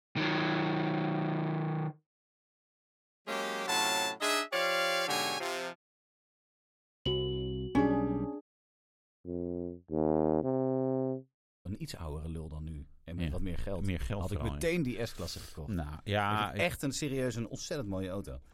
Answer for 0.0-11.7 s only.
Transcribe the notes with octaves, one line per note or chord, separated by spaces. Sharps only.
D#3 F#3
F#3 G#3 A#3 C#4 G4
A2 C3 F#3 C#4 F4 A5
D4 D#4 G#4 D#5 E5
F3 G4 C#5 D5 F5
G#2 B2 D3 G4 C#5 G#5
C3 F3
C2 F#4 F#7
B1 G3 C#4 D4 G#4
F2
D#2
C3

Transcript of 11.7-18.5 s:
een iets oudere lul dan nu. En met Ja. wat meer geld. Meer geld Had ik meteen die S-klasse gekocht. Nou, ja, echt een serieus een ontzettend mooie auto.